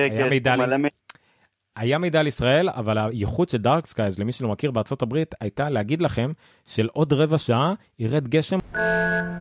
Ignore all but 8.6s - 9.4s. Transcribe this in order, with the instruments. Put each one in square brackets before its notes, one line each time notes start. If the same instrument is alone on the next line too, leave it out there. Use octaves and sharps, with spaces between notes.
[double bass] F3 [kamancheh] A3 [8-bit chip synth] F#6 G#6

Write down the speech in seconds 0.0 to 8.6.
כן, היה כן, מידע. היה מידע על ישראל אבל הייחוד של Dark Skies למי שלא מכיר בארצות הברית הייתה להגיד לכם של עוד רבע שעה ירד גשם